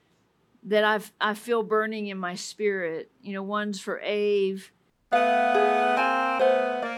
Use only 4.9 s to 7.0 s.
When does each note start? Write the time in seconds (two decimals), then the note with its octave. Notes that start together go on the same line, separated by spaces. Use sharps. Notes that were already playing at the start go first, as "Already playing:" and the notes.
5.13 A3 B3 F5
5.54 G#4
5.97 A#3 C4 G#5
6.39 A3 B3 C5
6.82 A#3 D5